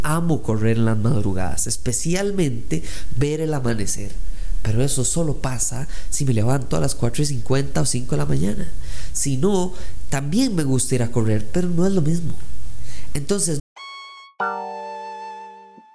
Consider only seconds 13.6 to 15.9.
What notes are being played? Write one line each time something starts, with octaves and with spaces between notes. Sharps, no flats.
C#6
G3 A#4 F#5 A5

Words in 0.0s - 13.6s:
amo correr en las madrugadas, especialmente ver el amanecer. Pero eso solo pasa si me levanto a las 4 y 50 o 5 de la mañana. Si no, también me gusta ir a correr, pero no es lo mismo. Entonces